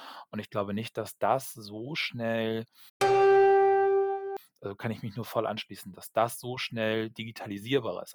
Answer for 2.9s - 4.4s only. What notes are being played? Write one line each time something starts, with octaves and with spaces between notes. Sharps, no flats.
G4